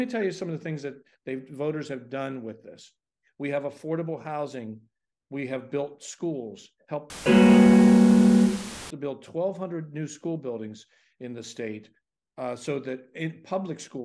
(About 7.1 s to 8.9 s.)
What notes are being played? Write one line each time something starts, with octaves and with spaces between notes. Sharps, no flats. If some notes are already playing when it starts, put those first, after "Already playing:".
G3 G#3 A#3 F#4 B4 C#5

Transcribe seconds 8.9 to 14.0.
to build 1,200 new school buildings in the state, uh, so that in public school